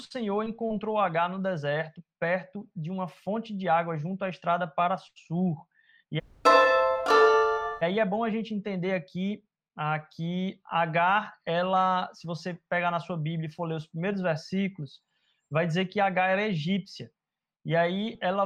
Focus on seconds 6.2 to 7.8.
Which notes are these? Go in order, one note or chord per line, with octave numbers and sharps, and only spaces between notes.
C5 E5 A5
A4 D5 F5